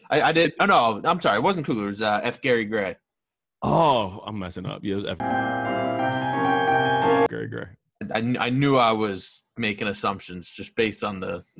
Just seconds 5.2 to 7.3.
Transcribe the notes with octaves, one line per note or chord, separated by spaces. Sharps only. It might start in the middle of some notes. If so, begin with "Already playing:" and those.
Already playing: A#2 G3 C4 E4 G5 G#5
A#2 G5
G3 C4 E4 F5
C3 G5
G#5
F3 A#3 C#4
G5
C3 G5
G#5
F3 A#3 C#4 A5